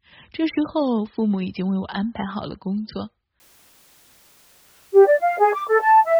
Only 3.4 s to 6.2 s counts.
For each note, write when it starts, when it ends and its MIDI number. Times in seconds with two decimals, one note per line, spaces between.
4.94 5.05 67
5.06 5.16 74
5.21 5.38 77
5.40 5.51 68
5.54 5.64 86
5.69 5.80 69
5.81 6.01 81
6.05 6.16 76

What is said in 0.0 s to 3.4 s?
这时候，父母已经为我安排好了工作。